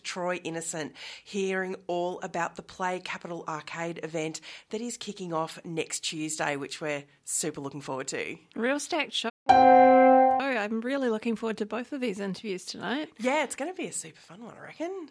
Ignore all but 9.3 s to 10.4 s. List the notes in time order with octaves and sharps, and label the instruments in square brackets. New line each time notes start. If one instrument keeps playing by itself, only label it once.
[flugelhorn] C4 [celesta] F#5 [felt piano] G5